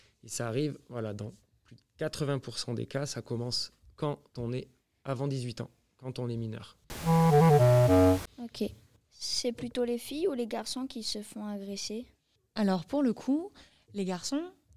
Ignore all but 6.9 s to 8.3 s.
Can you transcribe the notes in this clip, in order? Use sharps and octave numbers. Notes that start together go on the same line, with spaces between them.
E3
D3
E3
D3
B2
F#2